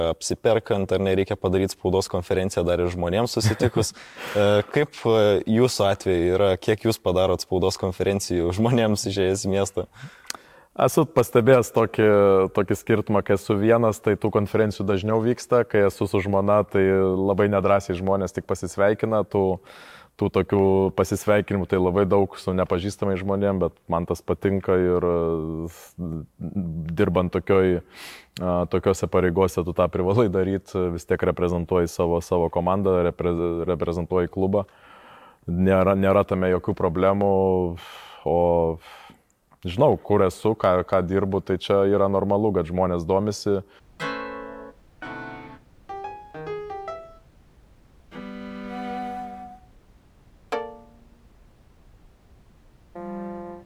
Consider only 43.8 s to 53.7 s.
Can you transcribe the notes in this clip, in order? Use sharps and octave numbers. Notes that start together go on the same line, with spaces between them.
A3 C#4 B4 C5 E5
B2 D3 A3 C4 D#4 E4 F#5
G4
G#5
D#3
G#4
G4
E5
G3 B3
F#5
A#3 A4 D5
F3 G3